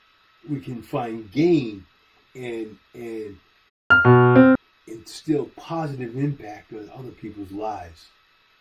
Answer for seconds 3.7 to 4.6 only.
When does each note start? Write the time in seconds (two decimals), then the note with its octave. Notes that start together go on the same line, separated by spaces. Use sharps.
3.90 F6
4.05 B2
4.36 C4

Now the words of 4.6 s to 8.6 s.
instill positive impact on other people's lives.